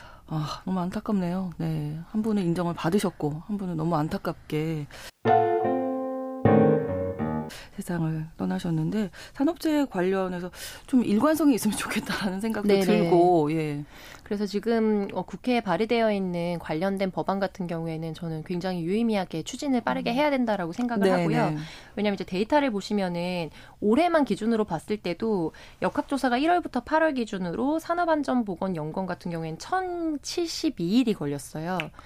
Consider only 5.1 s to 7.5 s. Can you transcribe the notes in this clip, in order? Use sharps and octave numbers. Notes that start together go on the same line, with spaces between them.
F4 A4 A#4 D#5 F5 F#5
C4
D3 D#3 G#3 A3 C4 C#4
F#2
D#2